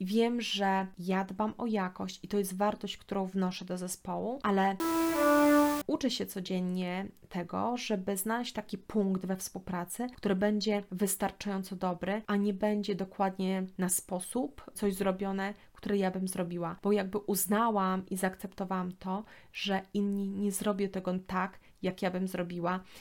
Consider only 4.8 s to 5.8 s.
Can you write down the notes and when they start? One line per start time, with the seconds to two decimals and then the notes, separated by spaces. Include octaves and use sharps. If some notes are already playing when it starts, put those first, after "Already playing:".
Already playing: E4
5.14 D4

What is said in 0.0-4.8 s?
Wiem, że ja dbam o jakość i to jest wartość, którą wnoszę do zespołu, ale